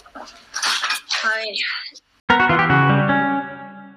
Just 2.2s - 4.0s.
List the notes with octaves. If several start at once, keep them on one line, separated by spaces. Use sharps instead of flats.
B3 A#4
F#4
E3 F4
G4
C#3 F#4
G3
C#4